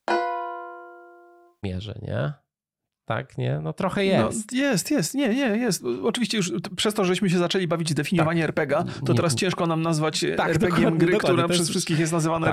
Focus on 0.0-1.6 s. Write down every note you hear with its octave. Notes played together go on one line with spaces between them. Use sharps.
F4 B4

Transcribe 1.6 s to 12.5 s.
mierze, nie? Tak, nie? No trochę jest. No, jest, jest, nie, nie, jest. Oczywiście już przez to, żeśmy się zaczęli bawić definiowanie tak. RPGa, to teraz ciężko nam nazwać tak, RPG gry, która przez wszystkich jest nazywana tak.